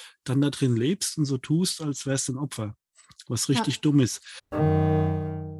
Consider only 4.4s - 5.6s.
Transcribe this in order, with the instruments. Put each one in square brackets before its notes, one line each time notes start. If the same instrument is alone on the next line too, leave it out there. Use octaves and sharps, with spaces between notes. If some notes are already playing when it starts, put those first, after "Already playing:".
[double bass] F#2 D#3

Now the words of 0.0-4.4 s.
dann da drin lebst und so tust, als wärst du ein Opfer was richtig ja. dumm ist.